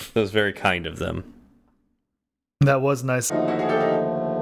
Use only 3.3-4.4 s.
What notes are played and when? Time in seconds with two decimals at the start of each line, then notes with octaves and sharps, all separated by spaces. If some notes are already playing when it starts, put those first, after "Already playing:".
Already playing: D#2 D3 F3 A3 D#4 F4 F#4
3.48 E4 F#4
3.59 F#4 G#4
3.69 G4 A4
3.80 D#4